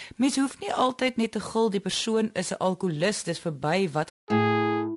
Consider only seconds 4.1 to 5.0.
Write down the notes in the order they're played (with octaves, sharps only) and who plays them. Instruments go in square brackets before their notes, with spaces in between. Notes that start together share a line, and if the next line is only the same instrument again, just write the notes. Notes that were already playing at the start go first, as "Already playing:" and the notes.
[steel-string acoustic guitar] A2 [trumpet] G#4